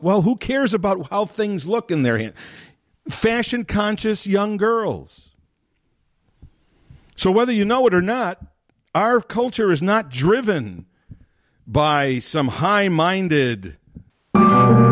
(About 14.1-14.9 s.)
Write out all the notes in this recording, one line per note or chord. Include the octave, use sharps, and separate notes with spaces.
G3 D6
B2
A#3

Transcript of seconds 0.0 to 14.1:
Well, who cares about how things look in their hand? fashion conscious young girls. So, whether you know it or not, our culture is not driven by some high minded,